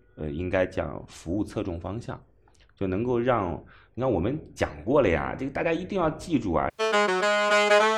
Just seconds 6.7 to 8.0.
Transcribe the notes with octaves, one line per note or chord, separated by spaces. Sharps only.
A3
G#3
F#3
G#3
G#3
G#3
A3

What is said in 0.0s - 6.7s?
呃，应该讲服务侧重方向，就能够让你看我们讲过了呀，这个大家一定要记住啊。